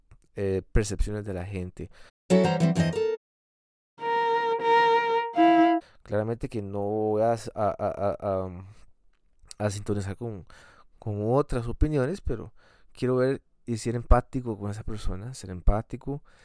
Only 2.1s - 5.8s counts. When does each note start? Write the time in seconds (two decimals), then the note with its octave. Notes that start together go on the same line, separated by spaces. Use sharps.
2.30 F#3 C#4 E4 F#4 A4
2.44 E3 G3 C5 C#5 F#5 A#5
2.60 E3 G3 C4
2.75 E2 E3 C4 C5 D#5
2.93 A4 A#4
4.01 A#4
4.61 A#4
5.35 E4 F5